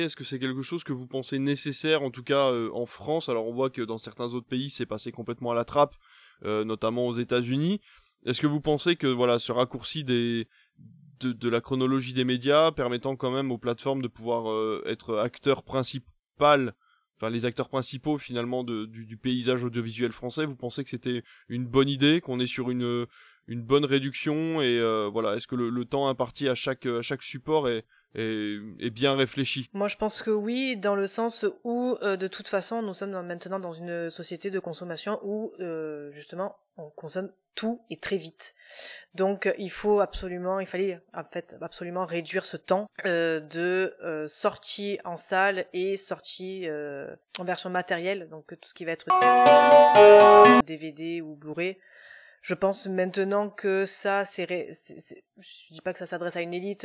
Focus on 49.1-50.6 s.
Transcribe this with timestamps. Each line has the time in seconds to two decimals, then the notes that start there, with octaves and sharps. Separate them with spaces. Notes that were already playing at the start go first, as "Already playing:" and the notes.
Already playing: F#4
49.22 B3
49.46 D4
49.71 D4
49.95 G#3
50.20 F#4
50.45 B3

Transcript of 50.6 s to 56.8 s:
DVD ou Blu-ray. Je pense maintenant que ça, c'est, je dis pas que ça s'adresse à une élite,